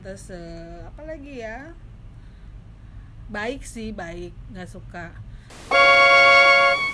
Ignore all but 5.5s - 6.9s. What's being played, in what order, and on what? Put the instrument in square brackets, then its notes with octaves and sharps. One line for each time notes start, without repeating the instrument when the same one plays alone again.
[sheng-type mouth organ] C#5 F5 [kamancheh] C#6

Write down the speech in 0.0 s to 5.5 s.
Terus eh, apa lagi ya? Baik sih, baik, nggak suka.